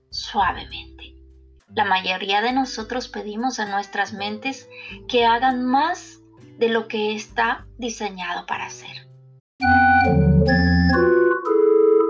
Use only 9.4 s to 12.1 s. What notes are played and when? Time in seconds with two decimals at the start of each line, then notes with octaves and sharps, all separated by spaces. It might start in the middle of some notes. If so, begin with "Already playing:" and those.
9.62 F2 B3 G5 F#6
10.06 D#2 D3 F3 F#3
10.48 E2 F3 C4 G#6 A6
10.94 F4 F#4 B4
11.46 E4 G#4 A4